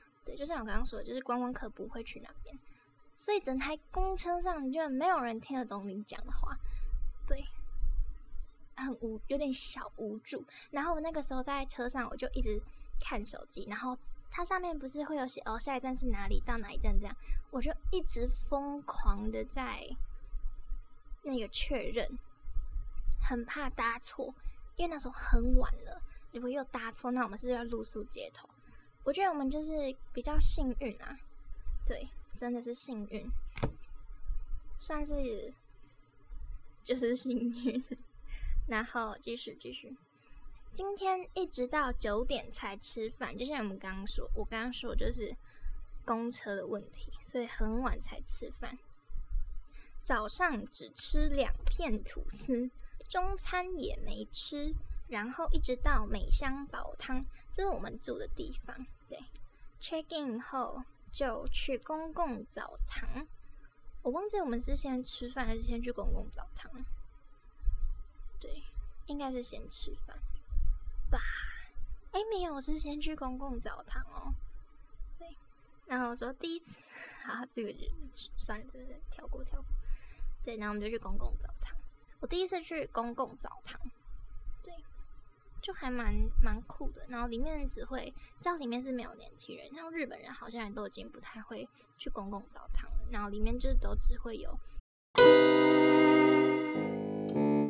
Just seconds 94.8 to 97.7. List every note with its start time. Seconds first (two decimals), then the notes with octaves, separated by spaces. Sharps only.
95.18 C3 D#4 B4 C7
96.74 G#1
97.34 D2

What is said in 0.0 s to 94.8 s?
对，就像我刚刚说的，就是观光客不会去那边，所以整台公车上就没有人听得懂你讲的话。对，很无，有点小无助。然后我那个时候在车上，我就一直看手机，然后它上面不是会有写哦，下一站是哪里，到哪一站这样，我就一直疯狂的在那个确认，很怕搭错，因为那时候很晚了。如果又搭错，那我们是要露宿街头。我觉得我们就是比较幸运啊，对，真的是幸运，算是就是幸运。然后继续继续，今天一直到九点才吃饭，就像我们刚刚说，我刚刚说就是公车的问题，所以很晚才吃饭。早上只吃两片吐司，中餐也没吃。然后一直到美香煲汤，这是我们住的地方。对，check in 后 就去公共澡堂。我忘记我们是先吃饭还是先去公共澡堂。对，应该是先吃饭吧。哎，没有，我是先去公共澡堂哦。对，然后我说第一次，啊，这个就算了，就是，跳过跳过。对，然后我们就去公共澡堂。我第一次去公共澡堂。对。就还蛮蛮酷的，然后里面只会，知道里面是没有年轻人，像日本人好像都已经不太会去公共澡堂了，然后里面就是都只会有